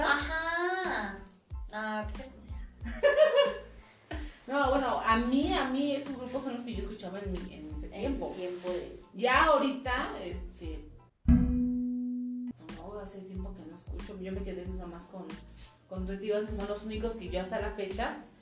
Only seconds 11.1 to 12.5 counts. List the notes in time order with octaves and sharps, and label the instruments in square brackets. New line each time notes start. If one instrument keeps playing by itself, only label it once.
[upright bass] B3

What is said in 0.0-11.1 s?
Ajá. No, que sea como sea. No, bueno, a mí, a mí esos grupos son los que yo escuchaba en, mi, en ese tiempo. tiempo de. Ya ahorita, este,